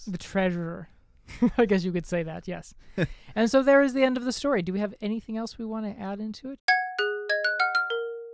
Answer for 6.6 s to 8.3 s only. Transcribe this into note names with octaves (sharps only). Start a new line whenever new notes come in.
F#5 G#6
G#4 F#6
D#5 G#6
F#6
F#5 F6
F6
A#4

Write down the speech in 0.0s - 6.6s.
The treasurer. I guess you could say that, yes. and so there is the end of the story. Do we have anything else we want to add into it?